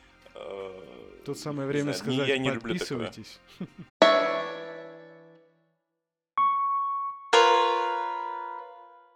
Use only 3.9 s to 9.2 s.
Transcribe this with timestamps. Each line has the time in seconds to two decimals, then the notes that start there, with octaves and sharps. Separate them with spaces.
4.02 E3 D4 C#5 E5
6.38 C#6
7.33 F4 A#4 B4 C#5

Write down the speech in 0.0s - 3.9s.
Э, Тут самое не время знаю, не- сказать, я не подписывайтесь.